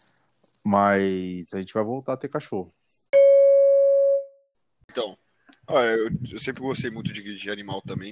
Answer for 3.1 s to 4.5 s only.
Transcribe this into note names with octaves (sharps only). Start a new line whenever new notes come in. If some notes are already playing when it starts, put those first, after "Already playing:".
C#5